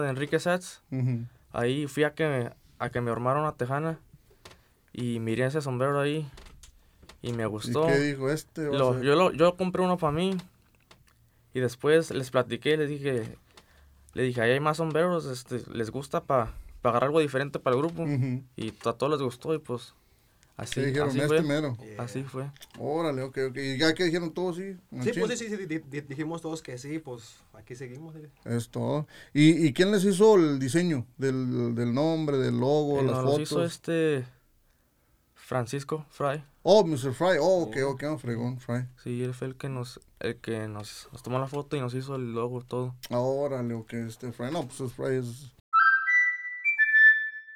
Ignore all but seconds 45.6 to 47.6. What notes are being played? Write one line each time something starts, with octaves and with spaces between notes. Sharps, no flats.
E6
G6
B6
D7
A6
A6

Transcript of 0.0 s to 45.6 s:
de Enrique Sats, Ujú. ahí fui a que, a que me armaron una tejana y miré ese sombrero ahí y me ¿Y gustó. qué dijo este? Lo- yo, lo- yo compré uno para mí y después les platiqué, les dije, le dije, ahí hay más sombreros, este, les gusta para agarrar algo diferente para el grupo y a todos les gustó y pues así, dijeron, así este fue. mero. Así fue. Órale, ok, ok. ¿Y ya que dijeron todos sí? Sí, pues sí, sí, sí, di- di- dijimos todos que sí, pues aquí seguimos. sí. Es todo. ¿Y, y quién les hizo el diseño del, del nombre, del logo, Eh, las los fotos? hizo este Francisco Fry. Oh, Mr. Fry. Oh, ok, ok, oh, fregón, Fry. Sí, él fue el que nos, el que nos, nos tomó la foto y nos hizo el logo, todo. Ah, Órale, ok, este Fry. No, pues Fry es